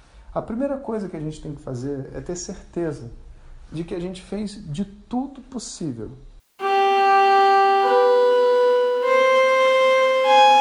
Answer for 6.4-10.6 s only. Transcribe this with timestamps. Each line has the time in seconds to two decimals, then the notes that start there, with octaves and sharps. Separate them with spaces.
6.61 G4
7.82 B4
9.04 C5
10.26 G#5